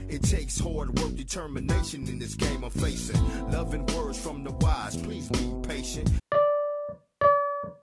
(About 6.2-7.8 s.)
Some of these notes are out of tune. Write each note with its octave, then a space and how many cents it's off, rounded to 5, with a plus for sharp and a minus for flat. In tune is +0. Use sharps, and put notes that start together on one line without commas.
D5 -5
D5 -40